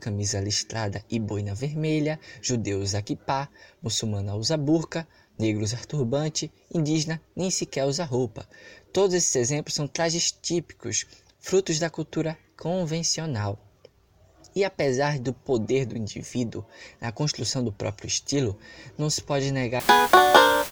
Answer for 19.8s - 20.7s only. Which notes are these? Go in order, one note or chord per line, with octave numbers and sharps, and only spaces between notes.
B3 G#4 B4
D4 F#4
D4 A#4 C5